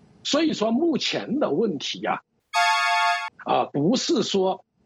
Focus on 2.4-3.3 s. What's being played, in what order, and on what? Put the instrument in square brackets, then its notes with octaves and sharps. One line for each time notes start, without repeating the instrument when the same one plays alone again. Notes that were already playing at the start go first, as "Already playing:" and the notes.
[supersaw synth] F5 A5 C#6 D#6 G#6 C#7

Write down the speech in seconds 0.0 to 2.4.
所以说目前的问题呀，